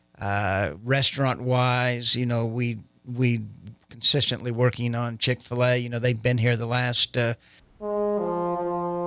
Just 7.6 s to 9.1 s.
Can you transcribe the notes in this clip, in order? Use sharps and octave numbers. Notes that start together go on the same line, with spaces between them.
G#3
F3
F3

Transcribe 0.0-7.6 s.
uh, restaurant wise. You know, we we consistently working on Chick Fil A. You know, they've been here the last uh,